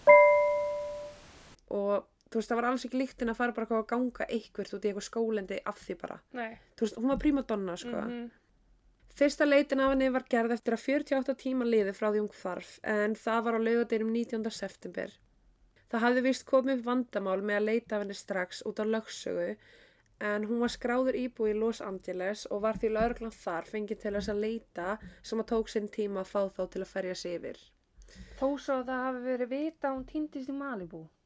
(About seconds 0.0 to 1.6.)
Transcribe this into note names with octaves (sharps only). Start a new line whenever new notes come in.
D5 B5 C7